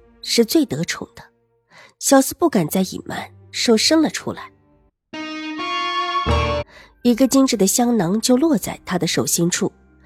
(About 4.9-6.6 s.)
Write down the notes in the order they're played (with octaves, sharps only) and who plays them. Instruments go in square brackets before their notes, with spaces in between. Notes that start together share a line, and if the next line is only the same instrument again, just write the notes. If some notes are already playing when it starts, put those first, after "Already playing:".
[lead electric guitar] D#4
[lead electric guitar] F4 [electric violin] C#6
[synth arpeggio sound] D#2 A#2 A#5 [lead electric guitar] A4 D5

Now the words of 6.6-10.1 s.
一个精致的香囊就落在他的手心处。